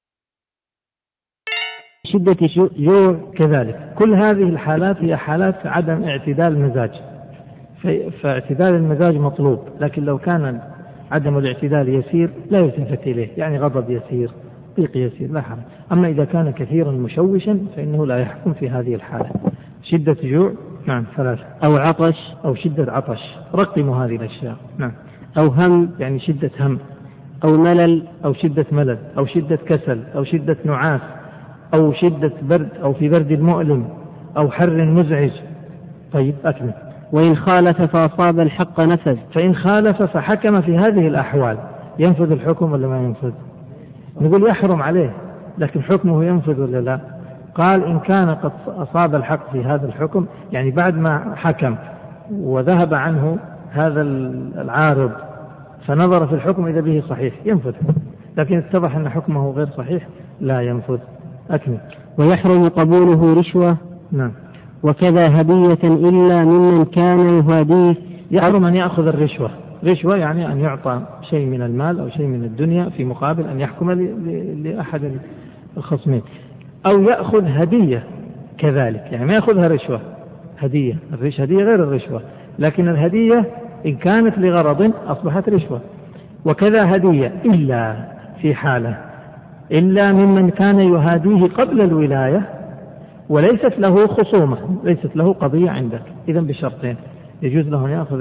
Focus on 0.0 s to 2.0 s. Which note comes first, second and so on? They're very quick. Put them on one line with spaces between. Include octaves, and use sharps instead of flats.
A4 F5 A#5 F#5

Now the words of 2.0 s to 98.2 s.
شدة جوع. كذلك. كل هذه الحالات هي حالات عدم اعتدال المزاج فاعتدال المزاج مطلوب لكن لو كان عدم الاعتدال يسير لا يلتفت إليه يعني غضب يسير ضيق يسير لا حرج. أما إذا كان كثيرا مشوشا فإنه لا يحكم في هذه الحالة. شدة جوع؟ نعم ثلاثة. أو عطش؟ أو شدة عطش. رقموا هذه الأشياء. نعم. أو هم؟ يعني شدة هم. أو ملل؟ أو شدة ملل. أو شدة كسل. أو شدة نعاس. أو شدة برد. أو في برد مؤلم. أو حر مزعج. طيب أكمل. وإن خالف فأصاب الحق نفذ فإن خالف فحكم في هذه الأحوال. ينفذ الحكم ولا ما ينفذ؟ نقول يحرم عليه لكن حكمه ينفذ ولا لا؟ قال إن كان قد أصاب الحق في هذا الحكم يعني بعد ما حكم وذهب عنه هذا العارض فنظر في الحكم إذا به صحيح ينفذ. لكن اتضح أن حكمه غير صحيح لا ينفذ. أكمل. ويحرم قبوله رشوة. نعم. وكذا هدية إلا ممن كان يهاديه يحرم أن يأخذ الرشوة. رشوة يعني أن يعطى شيء من المال أو شيء من الدنيا في مقابل أن يحكم لأحد الخصمين. أو يأخذ هدية كذلك. يعني ما يأخذها رشوة. هدية. الرش هدية غير الرشوة. لكن الهدية إن كانت لغرض أصبحت رشوة. وكذا هدية إلا في حالة إلا ممن كان يهاديه قبل الولاية وليست له خصومة ليست له قضية عندك. إذا بشرطين. يجوز له أن يأخذ